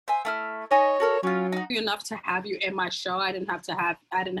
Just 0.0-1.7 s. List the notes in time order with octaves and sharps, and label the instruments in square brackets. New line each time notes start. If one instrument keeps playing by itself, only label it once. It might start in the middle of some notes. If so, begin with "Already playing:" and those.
[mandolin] C5 E5 G#5
A3 E4 F6
[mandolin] D#4 D#5 G#5 [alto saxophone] C#5
[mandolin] F#4 A4 A#4
[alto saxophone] F#3 [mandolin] C#4 F4
[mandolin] D#4 F#4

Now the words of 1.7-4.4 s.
you enough to have you in my show. I didn't have to have I didn't